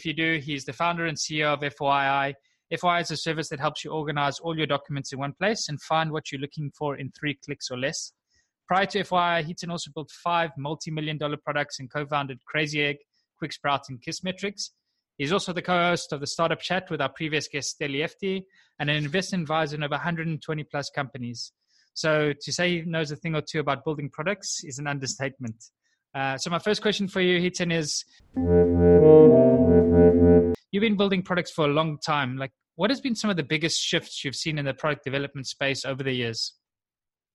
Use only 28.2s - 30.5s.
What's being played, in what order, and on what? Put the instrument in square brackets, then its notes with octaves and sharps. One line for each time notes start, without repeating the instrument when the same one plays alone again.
[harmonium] F2 [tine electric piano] C4
[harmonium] F2
D#3
[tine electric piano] C4
[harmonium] C3 [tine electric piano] B3
[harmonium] F2
F2
F2